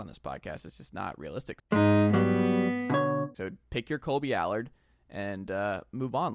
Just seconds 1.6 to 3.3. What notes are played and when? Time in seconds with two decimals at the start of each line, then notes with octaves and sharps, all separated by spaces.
1.72 G#2 G#3 D#4
2.14 F#3 G3 B3
2.90 B2 D3 C#5